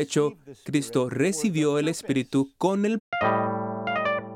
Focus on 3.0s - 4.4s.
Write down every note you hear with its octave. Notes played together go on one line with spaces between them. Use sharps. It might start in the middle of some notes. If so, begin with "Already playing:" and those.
F5
A2 G3 D#5
F5
D#5
D5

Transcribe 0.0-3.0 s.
hecho, Cristo recibió el Espíritu con el